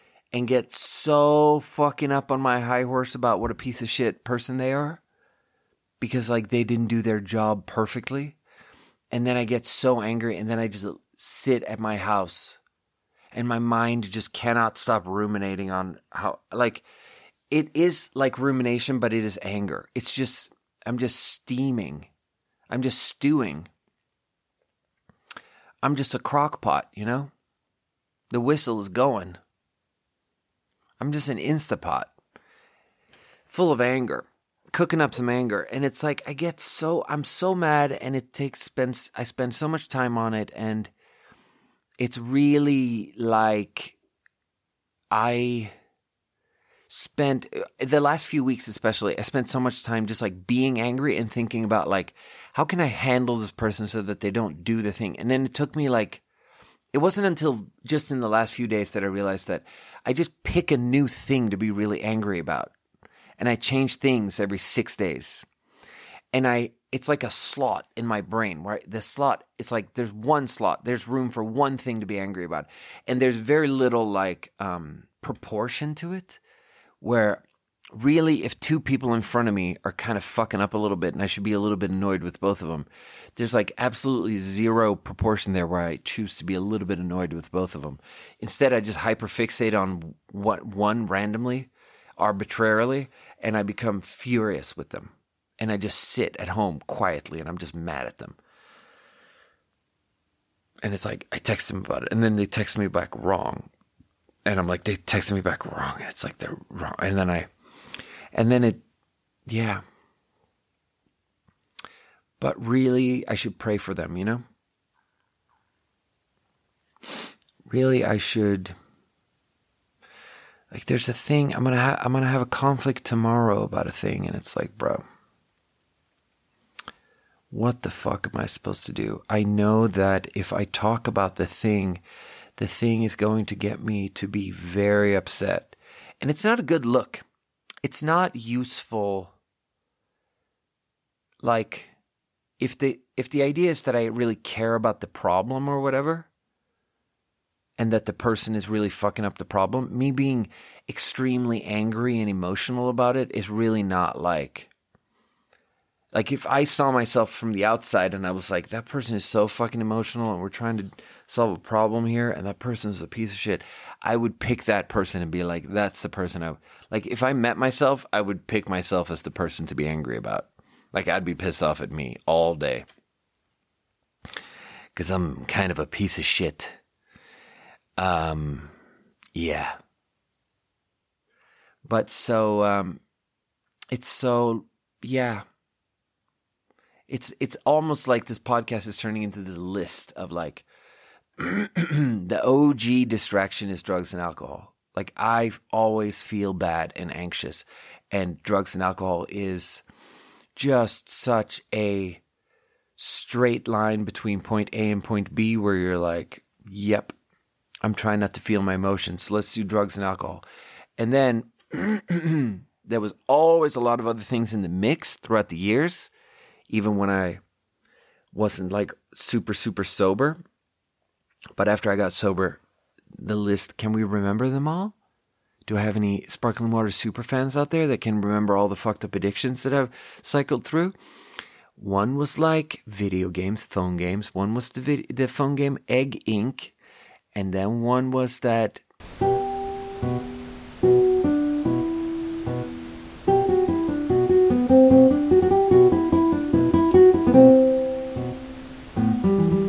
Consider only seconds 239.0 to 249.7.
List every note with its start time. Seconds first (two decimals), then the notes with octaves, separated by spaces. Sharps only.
239.21 B2 G4
240.02 B2
240.83 B2 F#4
241.24 D4
241.65 B2 E4
242.46 B2
243.27 B2 G4
243.49 F#4
243.68 E4
243.88 D4
244.09 B2 F#4
244.29 F#4
244.50 B3
244.69 C4
244.90 B2 C4
245.11 D4
245.31 F#4
245.42 F#4
245.51 G4
245.71 B2 F#4
245.92 E4
246.12 E4
246.32 D4
246.53 B2 E4
246.74 E4
246.94 F#4
247.14 E4
247.27 B3
247.34 B2 C4
248.16 B2
248.96 A2 B3
249.24 G3
249.38 E3
249.51 G3